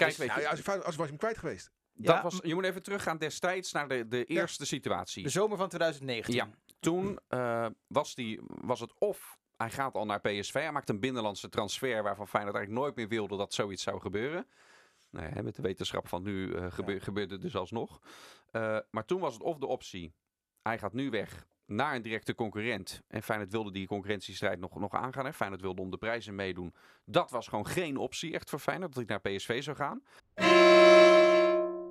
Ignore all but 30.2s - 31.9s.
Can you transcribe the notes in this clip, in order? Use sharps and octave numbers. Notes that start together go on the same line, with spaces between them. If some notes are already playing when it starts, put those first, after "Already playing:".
F#3 E4 F4 D#5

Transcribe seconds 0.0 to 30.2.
kijk, weet je, Nou, ja, als, als, als was je hem kwijt geweest. Dat Ja, was, je moet even teruggaan destijds naar de, de eerste situatie. de zomer van 2019. Ja. Toen eh, was, die, was het of hij gaat al naar PSV. Hij maakt een binnenlandse transfer waarvan Feyenoord eigenlijk nooit meer wilde dat zoiets zou gebeuren. Nou ja, met de wetenschap van nu eh gebe- gebeurde het dus alsnog. Eh, maar toen was het of de optie. Hij gaat nu weg naar een directe concurrent. En Feyenoord wilde die concurrentiestrijd nog, nog aangaan. Hè. Feyenoord wilde om de prijzen meedoen. Dat was gewoon geen optie echt voor Feyenoord. Dat hij naar PSV zou gaan.